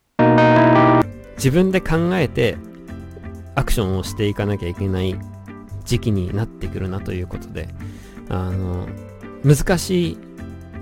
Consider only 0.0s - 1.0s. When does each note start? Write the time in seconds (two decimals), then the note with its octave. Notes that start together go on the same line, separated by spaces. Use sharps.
0.19 B2 A#3 D#4
0.38 D#4
0.56 E4
0.75 G4